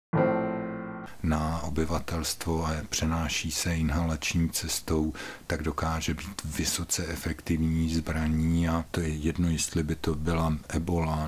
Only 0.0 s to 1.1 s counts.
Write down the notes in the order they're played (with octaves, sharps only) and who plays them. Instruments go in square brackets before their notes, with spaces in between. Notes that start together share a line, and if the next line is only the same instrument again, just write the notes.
[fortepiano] A#1 A2 C4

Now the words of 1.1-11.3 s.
na obyvatelstvo a přenáší se inhalační cestou, tak dokáže být vysoce efektivní zbraní a to je jedno, jestli by to byla ebola,